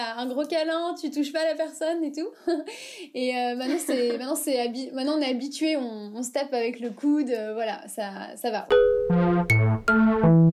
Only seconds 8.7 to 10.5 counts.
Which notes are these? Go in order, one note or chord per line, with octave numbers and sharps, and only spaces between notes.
G#4 B4
F3
A2 C#7
A3 F6
E3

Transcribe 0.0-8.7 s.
un gros câlin, tu touches pas la personne et tout. et maintenant, c'est maintenant c'est maintenant on est habitué, on, on, se tape avec le coude. voilà, ça ça va.